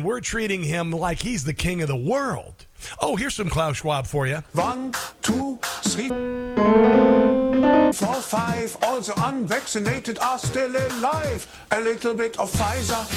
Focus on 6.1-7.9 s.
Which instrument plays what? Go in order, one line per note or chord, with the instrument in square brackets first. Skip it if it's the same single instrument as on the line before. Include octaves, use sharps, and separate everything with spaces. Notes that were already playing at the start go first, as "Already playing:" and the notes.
Already playing: [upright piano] B3
G#3
A3
A#3
B3
C4
C4
D4
D#4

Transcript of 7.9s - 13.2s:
four, five. All the unvaccinated are still alive. A little bit of Pfizer